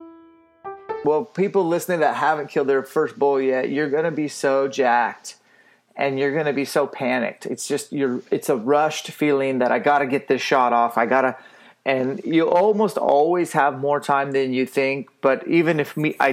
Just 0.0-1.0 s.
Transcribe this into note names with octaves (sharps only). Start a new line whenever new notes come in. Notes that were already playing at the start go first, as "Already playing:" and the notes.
Already playing: E4
G4
A4